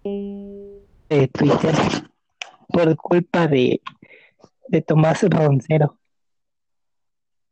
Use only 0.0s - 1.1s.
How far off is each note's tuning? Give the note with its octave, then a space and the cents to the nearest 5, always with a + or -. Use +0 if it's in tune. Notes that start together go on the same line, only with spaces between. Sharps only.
G3 +40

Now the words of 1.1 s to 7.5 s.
de Twitter por culpa de, de Tomás Roncero.